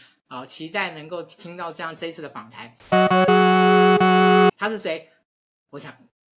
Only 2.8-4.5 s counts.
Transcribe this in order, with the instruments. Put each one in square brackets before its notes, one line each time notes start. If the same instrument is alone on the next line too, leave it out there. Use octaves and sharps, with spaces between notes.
[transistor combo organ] F#3 [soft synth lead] D#5
[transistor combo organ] F#3 [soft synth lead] C#5
[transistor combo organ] F#3 [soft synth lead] G#4
[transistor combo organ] F#3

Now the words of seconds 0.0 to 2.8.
啊、期待能够听到这样这一次的访谈。